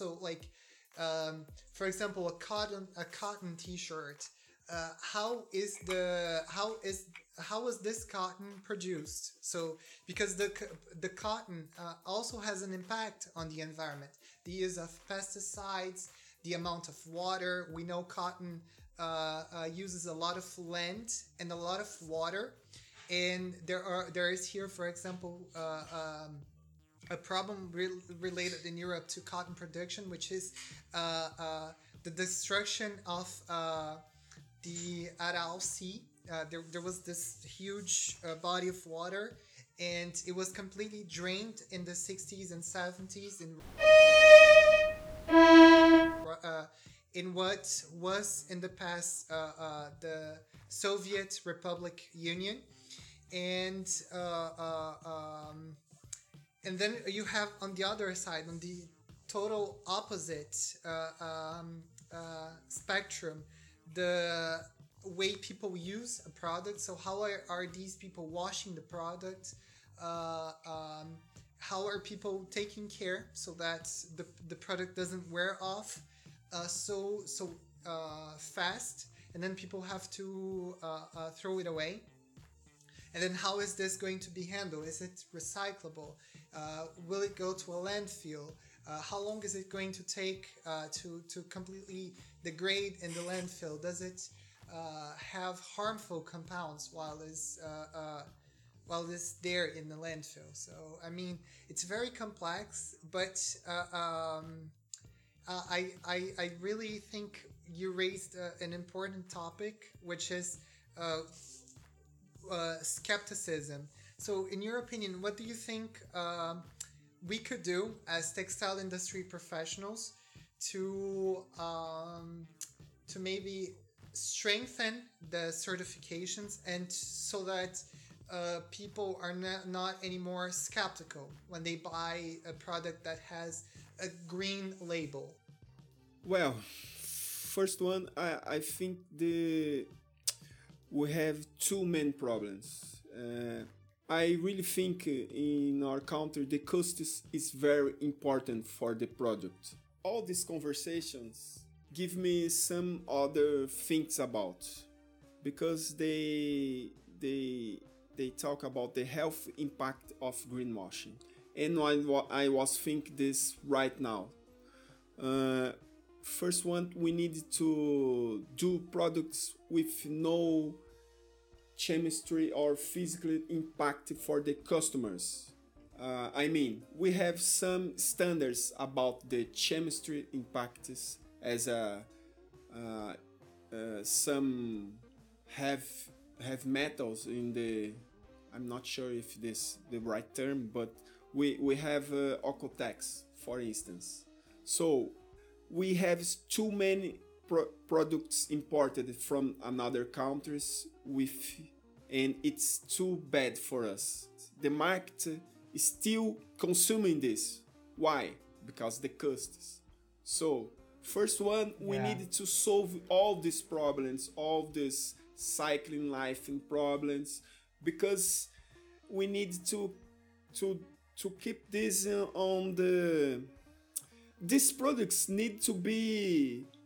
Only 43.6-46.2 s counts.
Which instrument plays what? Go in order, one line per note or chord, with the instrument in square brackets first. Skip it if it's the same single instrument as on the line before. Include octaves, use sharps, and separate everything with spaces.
[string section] D#5
E4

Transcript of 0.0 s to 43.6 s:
So like um, for example a cotton a cotton t-shirt uh, how is the how is how is this cotton produced so because the the cotton uh, also has an impact on the environment the use of pesticides the amount of water we know cotton uh, uh uses a lot of land and a lot of water and there are there is here for example uh, um, a problem re- related in Europe to cotton production, which is uh, the destruction of the Aral Sea. Uh, there, there was this huge uh, body of water, and it was completely drained in the 60s and 70s in